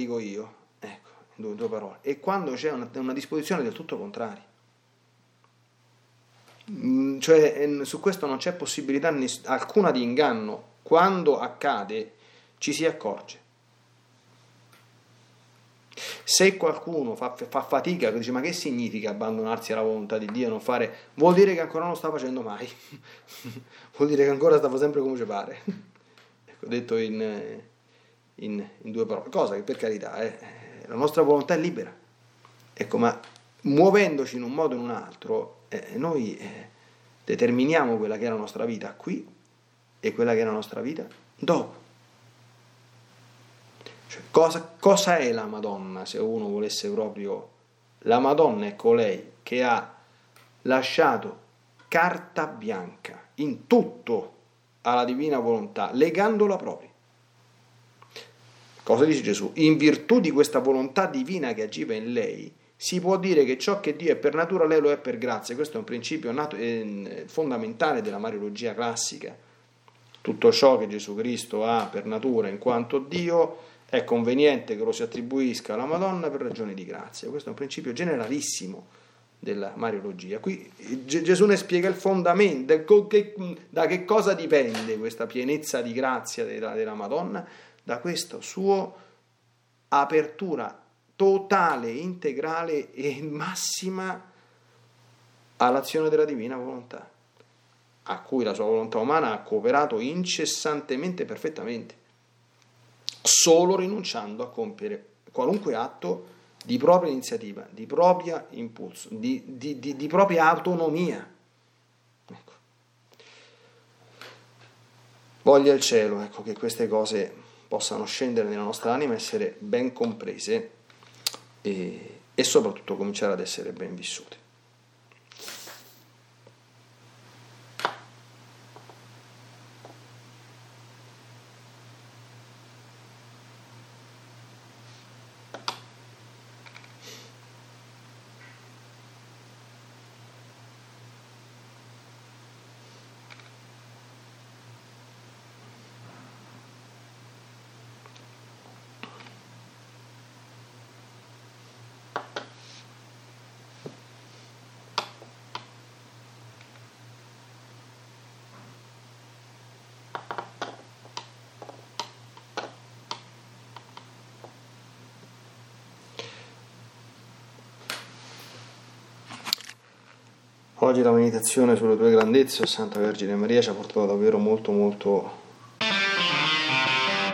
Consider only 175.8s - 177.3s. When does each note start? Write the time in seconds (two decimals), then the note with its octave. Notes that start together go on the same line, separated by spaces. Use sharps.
175.82 A3
175.91 G3
176.17 F3
176.31 D3
176.42 D#3
176.69 C3
176.87 C3
177.07 G2